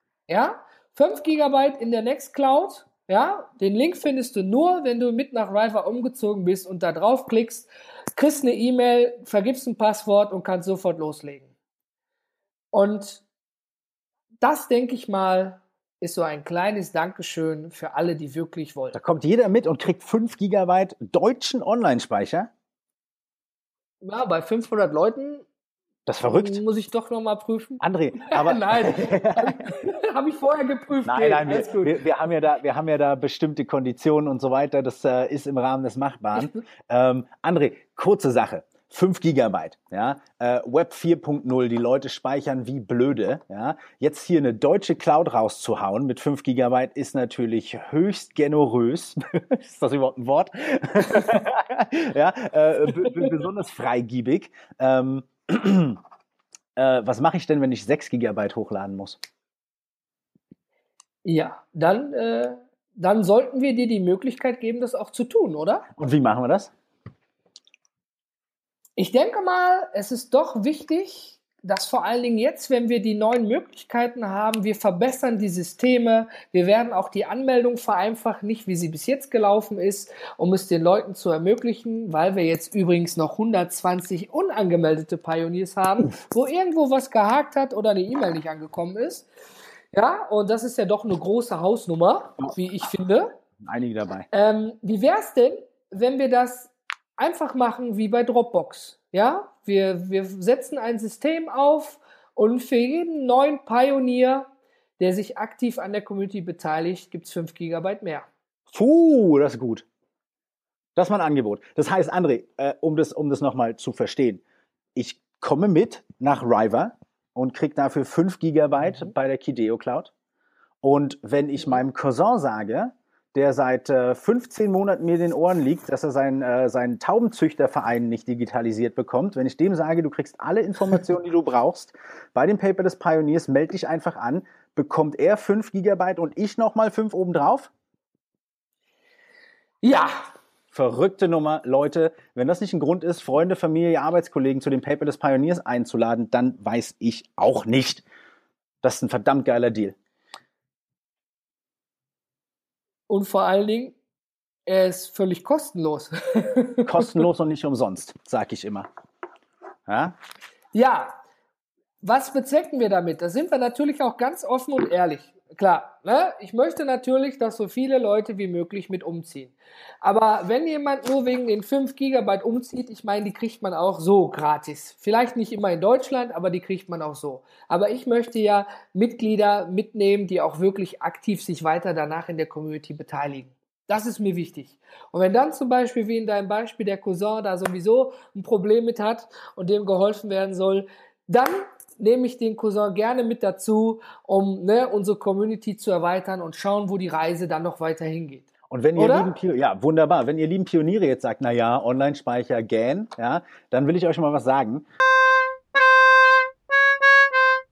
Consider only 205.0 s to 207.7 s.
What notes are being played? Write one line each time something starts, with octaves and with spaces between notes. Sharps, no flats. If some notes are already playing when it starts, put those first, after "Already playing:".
Already playing: C5
C#5
C5
C#5
C#5
C5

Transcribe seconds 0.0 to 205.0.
Ja, 5 GB in der Nextcloud. Ja, den Link findest du nur, wenn du mit nach Riva umgezogen bist und da draufklickst, kriegst eine E-Mail, vergibst ein Passwort und kannst sofort loslegen. Und das denke ich mal, ist so ein kleines Dankeschön für alle, die wirklich wollen. Da kommt jeder mit und kriegt 5 Gigabyte deutschen Online-Speicher. Ja, bei 500 Leuten. Das ist verrückt. Muss ich doch nochmal prüfen. André, aber. nein, habe ich vorher geprüft. Nein, nein, wir, wir, wir, haben ja da, wir haben ja da bestimmte Konditionen und so weiter. Das äh, ist im Rahmen des Machbaren. ähm, André, kurze Sache. 5 Gigabyte, ja, äh, Web 4.0, die Leute speichern wie blöde, ja. Jetzt hier eine deutsche Cloud rauszuhauen mit 5 Gigabyte ist natürlich höchst generös. ist das überhaupt ein Wort? ja, äh, besonders freigiebig. Ähm, äh, was mache ich denn, wenn ich 6 Gigabyte hochladen muss? Ja, dann, äh, dann sollten wir dir die Möglichkeit geben, das auch zu tun, oder? Und wie machen wir das? Ich denke mal, es ist doch wichtig, dass vor allen Dingen jetzt, wenn wir die neuen Möglichkeiten haben, wir verbessern die Systeme, wir werden auch die Anmeldung vereinfachen, nicht wie sie bis jetzt gelaufen ist, um es den Leuten zu ermöglichen, weil wir jetzt übrigens noch 120 unangemeldete Pioneers haben, wo irgendwo was gehakt hat oder eine E-Mail nicht angekommen ist. Ja, und das ist ja doch eine große Hausnummer, wie ich finde. Einige dabei. Ähm, wie wäre es denn, wenn wir das einfach machen wie bei Dropbox? Ja, wir, wir setzen ein System auf und für jeden neuen Pionier, der sich aktiv an der Community beteiligt, gibt es 5 GB mehr. Puh, das ist gut. Das ist mein Angebot. Das heißt, André, äh, um das, um das nochmal zu verstehen, ich komme mit nach River und kriege dafür 5 GB mhm. bei der Kideo Cloud. Und wenn ich meinem Cousin sage, der seit äh, 15 Monaten mir in den Ohren liegt, dass er seinen, äh, seinen Taubenzüchterverein nicht digitalisiert bekommt. Wenn ich dem sage, du kriegst alle Informationen, die du brauchst, bei dem Paper des Pioneers, melde dich einfach an, bekommt er 5 Gigabyte und ich nochmal 5 obendrauf? Ja. Verrückte Nummer, Leute. Wenn das nicht ein Grund ist, Freunde, Familie, Arbeitskollegen zu dem Paper des Pioneers einzuladen, dann weiß ich auch nicht. Das ist ein verdammt geiler Deal. Und vor allen Dingen, er ist völlig kostenlos. kostenlos und nicht umsonst, sag ich immer. Ja? Ja. Was bezwecken wir damit? Da sind wir natürlich auch ganz offen und ehrlich klar, ne? ich möchte natürlich, dass so viele Leute wie möglich mit umziehen. Aber wenn jemand nur wegen den 5 Gigabyte umzieht, ich meine, die kriegt man auch so gratis. Vielleicht nicht immer in Deutschland, aber die kriegt man auch so. Aber ich möchte ja Mitglieder mitnehmen, die auch wirklich aktiv sich weiter danach in der Community beteiligen. Das ist mir wichtig. Und wenn dann zum Beispiel, wie in deinem Beispiel, der Cousin da sowieso ein Problem mit hat und dem geholfen werden soll, dann nehme ich den Cousin gerne mit dazu, um ne, unsere Community zu erweitern und schauen, wo die Reise dann noch weiter hingeht. Und wenn ihr Oder? lieben Pioniere, ja, wunderbar. Wenn ihr lieben Pioniere jetzt sagt, na ja, Online-Speicher, GAN, ja, dann will ich euch mal was sagen.